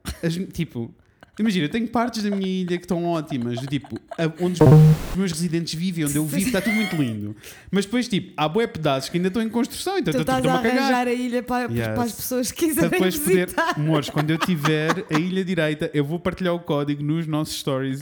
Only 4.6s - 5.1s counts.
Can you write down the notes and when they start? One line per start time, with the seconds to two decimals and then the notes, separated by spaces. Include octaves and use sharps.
4.61 D#3
4.66 C3
4.71 D#3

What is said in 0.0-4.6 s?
as- tipo, imagina, eu tenho partes da minha ilha que estão ótimas, do tipo, a- onde os